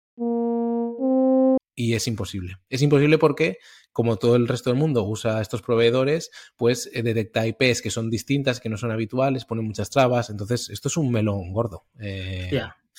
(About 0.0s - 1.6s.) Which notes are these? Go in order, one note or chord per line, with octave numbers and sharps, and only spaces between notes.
A#3
C4